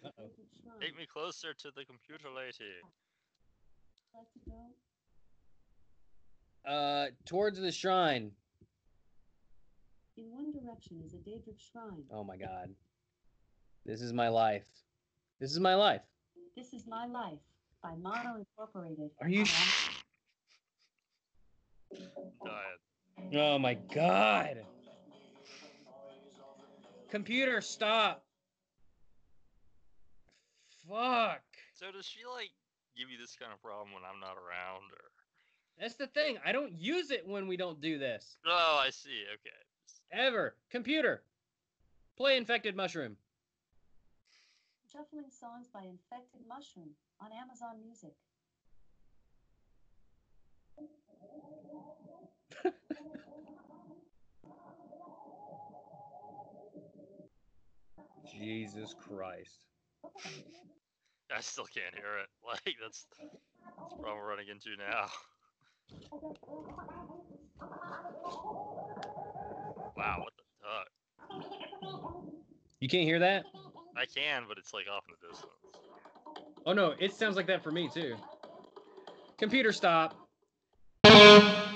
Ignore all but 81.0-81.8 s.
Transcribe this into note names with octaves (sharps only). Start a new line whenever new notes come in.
G#3
A3
G#3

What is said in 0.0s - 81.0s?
at Uh-oh. Take me closer to the computer lady. Like to go? Uh towards the shrine. In one direction is a Daedric Shrine. Oh my god. This is my life. This is my life. This is My Life by Mono Incorporated. Are you? Dying. Oh my god. Computer, stop. Fuck. So does she like give you this kind of problem when I'm not around, or? That's the thing. I don't use it when we don't do this. Oh, I see. Okay. Ever. Computer. Play Infected Mushroom. Shuffling songs by Infected Mushroom on Amazon Music. Jesus Christ. I still can't hear it. Like that's that's problem we're running into now. Wow, what the fuck? You can't hear that? I can, but it's like off in the distance. Oh no, it sounds like that for me too. Computer, stop.